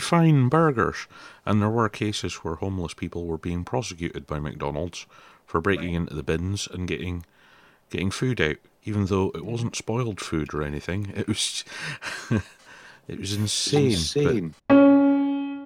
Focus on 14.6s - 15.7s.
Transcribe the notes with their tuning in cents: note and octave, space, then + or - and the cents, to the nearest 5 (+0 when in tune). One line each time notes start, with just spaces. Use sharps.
C#4 +15